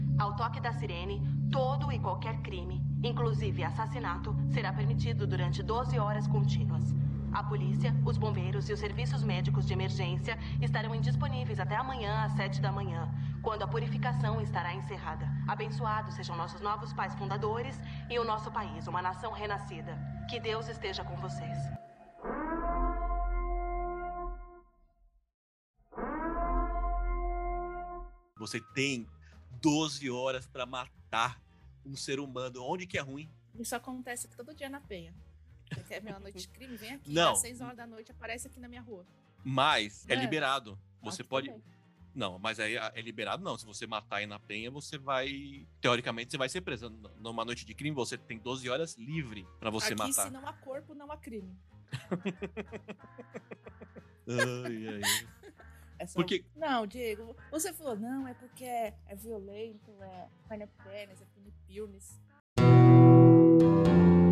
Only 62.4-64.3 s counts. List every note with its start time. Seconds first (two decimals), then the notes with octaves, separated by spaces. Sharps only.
62.58 B2 E3
63.60 G2
63.85 F2